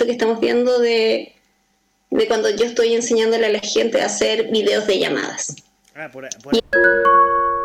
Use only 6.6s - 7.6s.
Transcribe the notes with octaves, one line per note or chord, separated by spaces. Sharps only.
F4 A#4 C#5 G#6
F#6
C#6